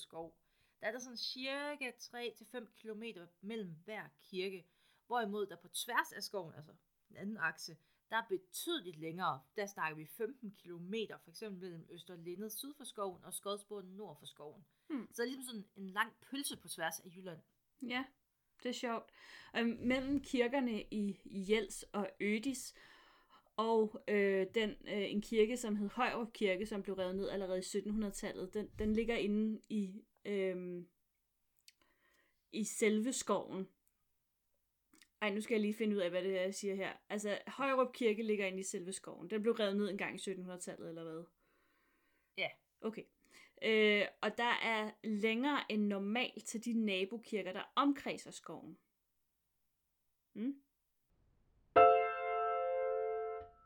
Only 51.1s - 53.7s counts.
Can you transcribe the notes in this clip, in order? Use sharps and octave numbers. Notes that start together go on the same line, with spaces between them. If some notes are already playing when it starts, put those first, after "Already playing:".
A4 C5 F5 E6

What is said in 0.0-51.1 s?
skov, der er der sådan cirka 3-5 km mellem hver kirke, hvorimod der på tværs af skoven, altså den anden akse, der er betydeligt længere. Der snakker vi 15 km, for eksempel mellem Østerlindet syd for skoven og Skodsboden nord for skoven. Hmm. Så det er ligesom sådan en lang pølse på tværs af Jylland. Ja, det er sjovt. Øhm, mellem kirkerne i Jels og Ødis, og øh, den, øh, en kirke, som hed Højrup Kirke, som blev revet ned allerede i 1700-tallet, den, den ligger inde i, øh, i selve skoven. Ej, nu skal jeg lige finde ud af, hvad det er, jeg siger her. Altså, Højrup Kirke ligger inde i selve skoven. Den blev revet ned en gang i 1700-tallet, eller hvad? Ja. Okay. Øh, og der er længere end normalt til de nabokirker, der omkredser skoven. Mm?